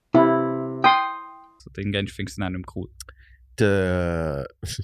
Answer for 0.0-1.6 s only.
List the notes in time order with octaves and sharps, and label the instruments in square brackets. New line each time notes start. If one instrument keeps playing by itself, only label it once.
[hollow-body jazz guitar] C3 [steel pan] E4
[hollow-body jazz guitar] G5 [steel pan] C6 D#6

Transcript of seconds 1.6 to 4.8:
irgendwann findest du es dann nicht mehr cool. Der,